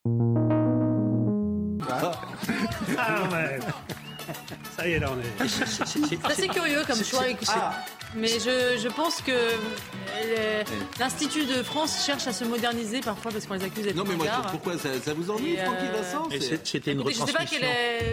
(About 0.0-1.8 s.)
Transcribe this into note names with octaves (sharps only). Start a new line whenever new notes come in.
A#2
A#2
D#4
D#4
B3
D#4
G#3
A#2
G#3
F2
F3